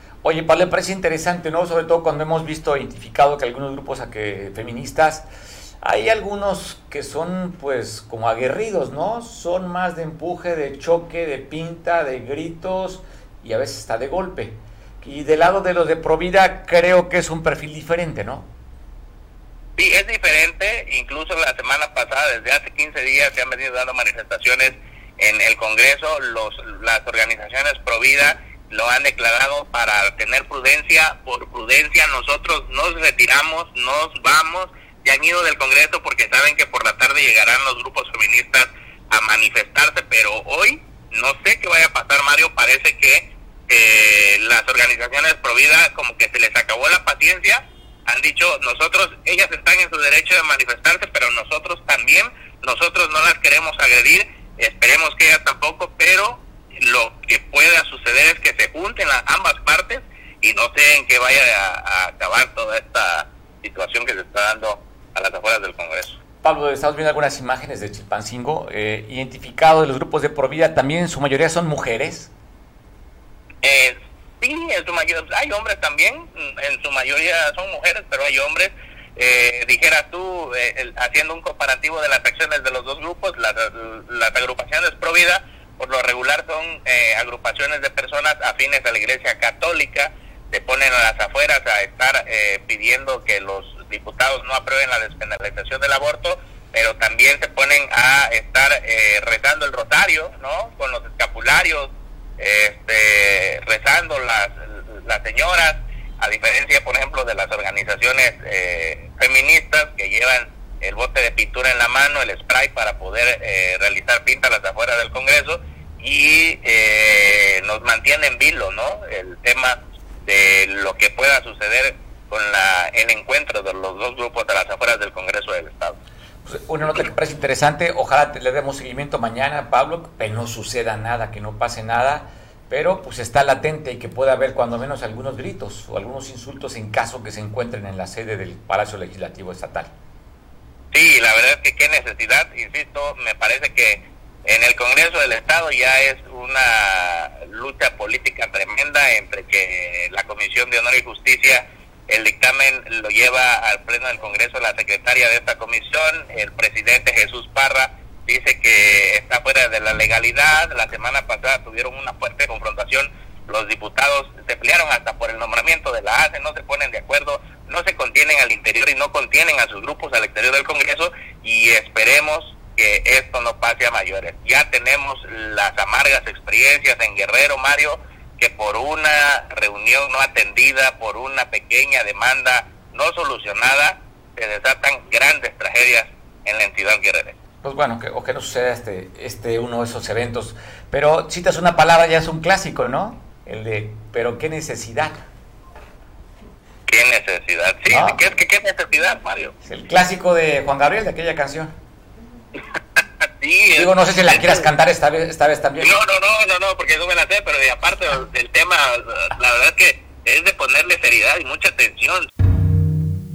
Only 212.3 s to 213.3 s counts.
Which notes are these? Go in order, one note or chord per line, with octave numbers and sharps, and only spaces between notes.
F#2 D#3